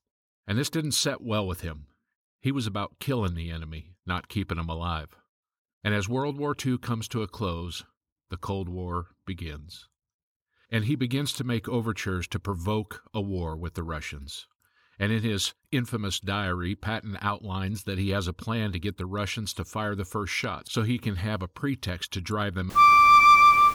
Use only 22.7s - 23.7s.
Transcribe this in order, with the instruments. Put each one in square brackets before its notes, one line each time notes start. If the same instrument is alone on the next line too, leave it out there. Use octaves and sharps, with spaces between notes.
[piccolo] D6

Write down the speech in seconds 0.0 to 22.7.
And this didn't set well with him. He was about killing the enemy, not keeping him alive. And as World War II comes to a close, the Cold War begins and he begins to make overtures to provoke a war with the Russians. And in his infamous diary, Patton outlines that he has a plan to get the Russians to fire the first shot so he can have a pretext to drive them